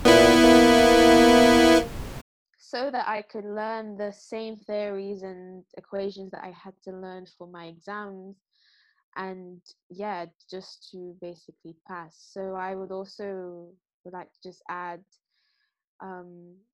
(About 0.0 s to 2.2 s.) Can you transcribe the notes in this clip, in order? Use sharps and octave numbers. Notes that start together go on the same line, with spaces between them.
A#2 B3 E4
A#3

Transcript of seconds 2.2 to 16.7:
so that I could learn the same theories and equations that I had to learn for my exams and yeah just to basically pass. So i would also would like to just add um,